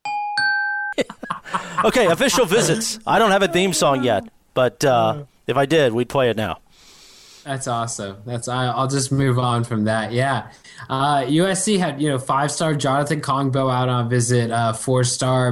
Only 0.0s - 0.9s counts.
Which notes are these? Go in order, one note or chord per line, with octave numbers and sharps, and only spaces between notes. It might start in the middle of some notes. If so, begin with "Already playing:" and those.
G#5
G6